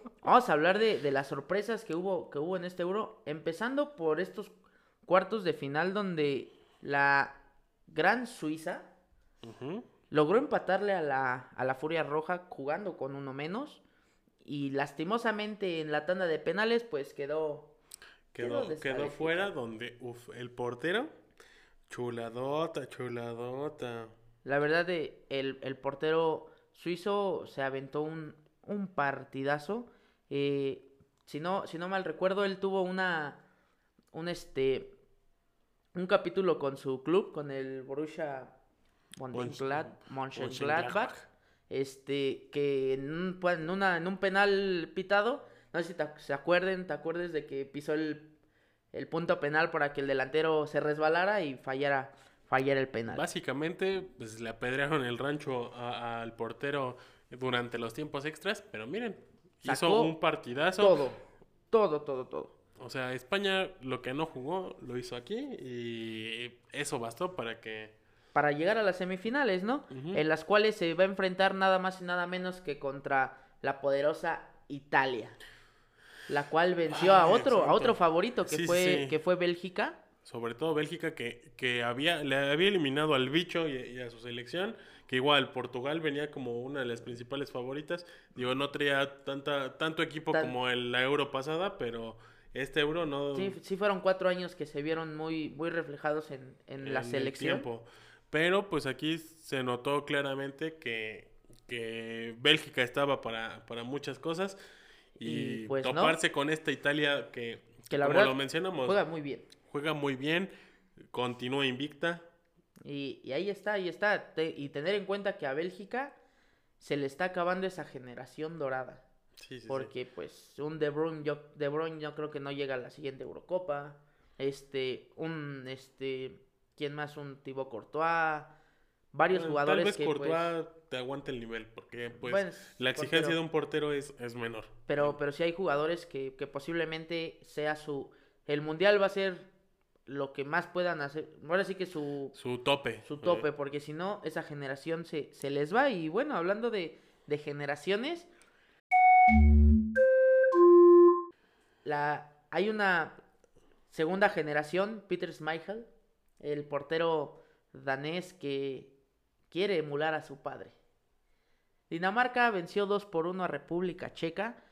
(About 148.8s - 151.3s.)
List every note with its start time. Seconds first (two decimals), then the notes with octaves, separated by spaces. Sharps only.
148.91 F#5
149.30 D2
149.96 C5
150.52 F4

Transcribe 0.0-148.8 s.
Vamos a hablar de, de las sorpresas que hubo, que hubo en este euro. Empezando por estos cuartos de final donde la Gran Suiza logró empatarle a la, a la Furia Roja jugando con uno menos. Y lastimosamente en la tanda de penales, pues quedó. Quedó, fuera donde, uf, el portero. Chuladota, chuladota. La verdad, de, el, el portero suizo se aventó un, un partidazo. Eh, si, no, si no mal recuerdo, él tuvo una. Un este. Un capítulo con su club, con el Borussia Mönchengladbach. Mönchengladbach, Este, que en un, pa- en una, en un penal pitado, no sé si te, se acuerden, te acuerdes de que pisó el, el punto penal para que el delantero se resbalara y fallara, fallara el penal. Básicamente, pues le apedrearon el rancho a- al portero durante los tiempos extras, pero miren, hizo un partidazo. Todo, todo, todo, todo. O sea, España lo que no jugó lo hizo aquí y eso bastó para que Para llegar a las semifinales, ¿no? En las cuales se va a enfrentar nada más y nada menos que contra la poderosa Italia. La cual venció a Ay, otro, a otro favorito que Sí, fue, sí. que fue Bélgica. sobre todo Bélgica que, que había, le había eliminado al bicho y, y a su selección, que igual Portugal venía como una de las principales favoritas. Digo, no traía tanta, tanto equipo Tan- como el, la euro pasada, pero este euro no... Sí, sí fueron cuatro años que se vieron muy, muy reflejados en, en la el selección. tiempo. Pero pues aquí se notó claramente que, que Bélgica estaba para, para muchas cosas. Y, Y, pues, no. toparse con esta Italia que, Que la como verdad lo mencionamos, Juega muy bien. juega muy bien, continúa invicta. Y, y ahí está, ahí está. Te- y tener en cuenta que a Bélgica se le está acabando esa generación dorada. Sí, sí, sí. Porque pues un De Bruyne, yo, De Bruyne yo creo que no llega a la siguiente Eurocopa. Este, un, este, ¿quién más? Un Thibaut Courtois. Varios Bueno, jugadores Tal vez que Courtois te aguante el nivel, porque pues Bueno, la exigencia portero. de un portero es, es menor. Pero, pero sí hay jugadores que, que posiblemente sea su... El Mundial va a ser lo que más puedan hacer. Ahora sí que su, Su tope. su tope, eh, porque si no, esa generación se, se les va. Y bueno, hablando de, de generaciones,